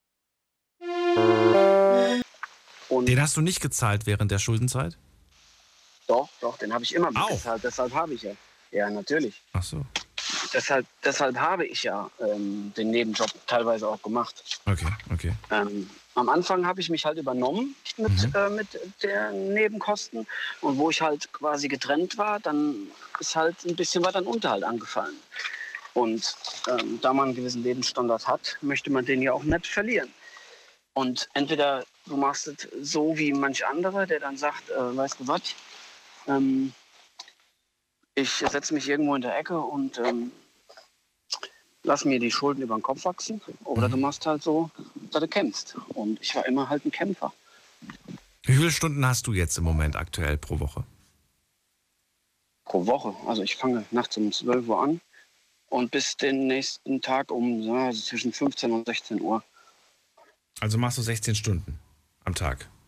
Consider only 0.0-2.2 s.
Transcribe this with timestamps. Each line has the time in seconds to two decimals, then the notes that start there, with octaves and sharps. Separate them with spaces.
0.79 F4
1.16 A2
1.54 G3
1.87 B3 G#6 A#6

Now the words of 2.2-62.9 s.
Und Den hast du nicht gezahlt während der Schuldenzeit? Doch, doch, den habe ich immer bezahlt. Deshalb habe ich ja. Ja, natürlich. Ach so. Deshalb, deshalb habe ich ja ähm, den Nebenjob teilweise auch gemacht. Okay, okay. Ähm, am Anfang habe ich mich halt übernommen mit, äh, mit den Nebenkosten. Und wo ich halt quasi getrennt war, dann ist halt ein bisschen was an Unterhalt angefallen. Und ähm, da man einen gewissen Lebensstandard hat, möchte man den ja auch nicht verlieren. Und entweder du machst es so wie manch anderer, der dann sagt, äh, weißt du was, ähm, ich setze mich irgendwo in der Ecke und ähm, lass mir die Schulden über den Kopf wachsen. Oder du machst halt so, dass du kämpfst. Und ich war immer halt ein Kämpfer. Wie viele Stunden hast du jetzt im Moment aktuell pro Woche? Pro Woche. Also ich fange nachts um 12 Uhr an und bis den nächsten Tag um ja, also zwischen 15 und 16 Uhr. Also machst du 16 Stunden am Tag?